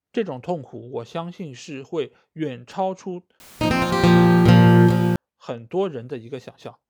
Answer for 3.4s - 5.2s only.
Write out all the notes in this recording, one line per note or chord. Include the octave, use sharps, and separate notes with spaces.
A#2 F3 D#4
C4
F4
G4
A#2 F3
A#2 F3
A#2 F3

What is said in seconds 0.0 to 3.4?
这种痛苦我相信是会远超出